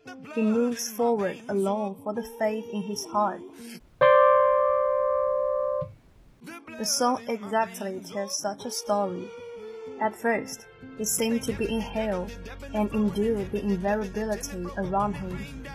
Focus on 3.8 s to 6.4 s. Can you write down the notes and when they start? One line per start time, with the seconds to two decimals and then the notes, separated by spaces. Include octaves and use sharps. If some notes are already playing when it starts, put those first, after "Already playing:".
4.01 C5 D5 C6 D6